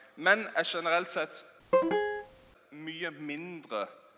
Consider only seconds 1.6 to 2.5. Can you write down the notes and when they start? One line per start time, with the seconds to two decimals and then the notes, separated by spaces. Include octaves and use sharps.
1.73 C5
1.82 E4
1.91 G#4